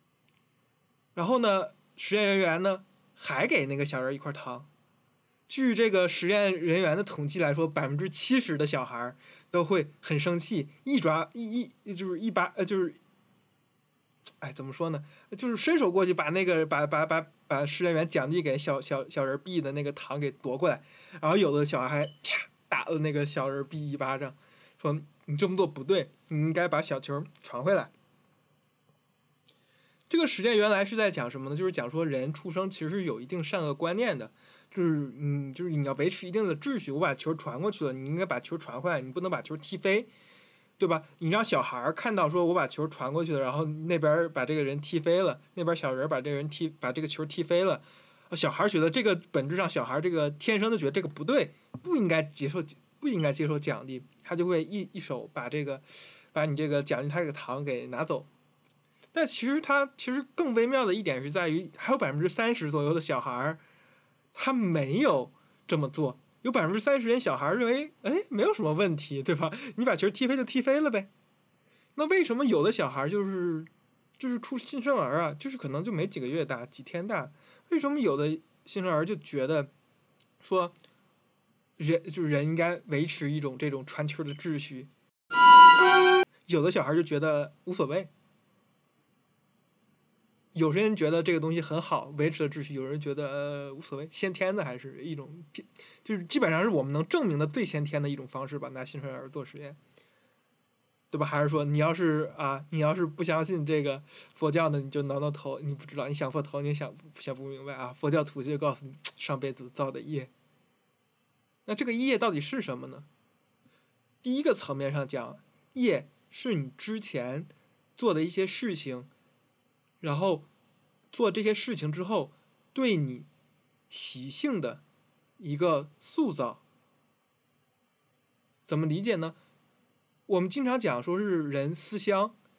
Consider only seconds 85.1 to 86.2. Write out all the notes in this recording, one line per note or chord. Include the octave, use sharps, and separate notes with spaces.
B5 F6
F#4 G5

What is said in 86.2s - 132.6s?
有的小孩就觉得无所谓。有些人觉得这个东西很好，维持了秩序；有人觉得呃无所谓，先天的还是一种，就是基本上是我们能证明的最先天的一种方式吧。拿新生儿做实验，对吧？还是说你要是啊，你要是不相信这个佛教的，你就挠挠头，你不知道，你想破头，你想想不明白啊？佛教徒就告诉你上辈子造的业。那这个业到底是什么呢？第一个层面上讲，业是你之前做的一些事情。然后做这些事情之后，对你习性的一个塑造，怎么理解呢？我们经常讲说是人思乡，